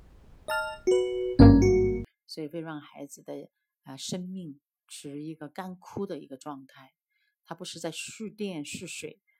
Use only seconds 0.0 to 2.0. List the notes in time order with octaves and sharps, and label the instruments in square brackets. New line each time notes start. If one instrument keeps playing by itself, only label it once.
[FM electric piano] D#5 A5 F6
F#4 B4
[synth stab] G#1 G2 A#3 [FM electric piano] C#4
[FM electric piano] F#4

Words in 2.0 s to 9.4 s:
所以会让孩子的啊生命处于一个干枯的一个状态。它不是在蓄电蓄水，